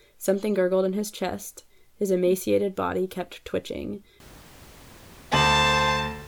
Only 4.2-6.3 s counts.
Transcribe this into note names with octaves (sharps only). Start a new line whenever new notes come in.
D2 C5 A5 F#7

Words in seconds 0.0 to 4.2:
Something gurgled in his chest. His emaciated body kept twitching.